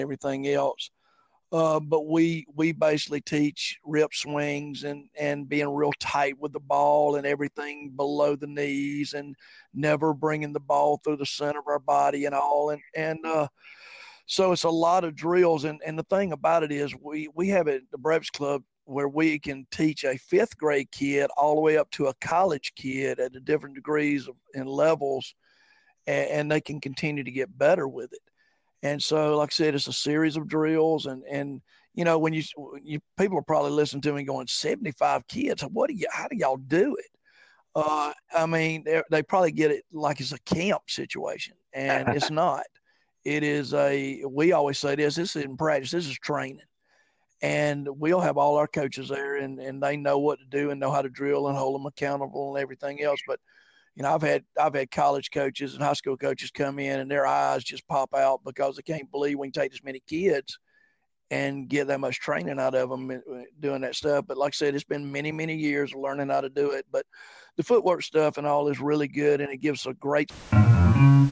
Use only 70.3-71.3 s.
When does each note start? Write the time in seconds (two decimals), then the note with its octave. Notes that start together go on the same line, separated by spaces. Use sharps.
70.52 G#2
70.63 A#2
70.74 F2
70.85 A2
70.95 C#3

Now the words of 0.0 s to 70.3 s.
everything else. Uh, but we we basically teach rip swings and and being real tight with the ball and everything below the knees and never bringing the ball through the center of our body and all and and uh, so it's a lot of drills and and the thing about it is we we have it the Breakfast Club where we can teach a fifth grade kid all the way up to a college kid at the different degrees and levels and, and they can continue to get better with it. And so, like I said, it's a series of drills, and and you know when you, you people are probably listening to me going seventy five kids. What do you? How do y'all do it? Uh, I mean, they probably get it like it's a camp situation, and it's not. It is a. We always say this. This isn't practice. This is training, and we'll have all our coaches there, and and they know what to do and know how to drill and hold them accountable and everything else. But you know, I've had I've had college coaches and high school coaches come in and their eyes just pop out because they can't believe we can take this many kids and get that much training out of them uh, doing that stuff. But like I said, it's been many many years learning how to do it. But the footwork stuff and all is really good, and it gives a great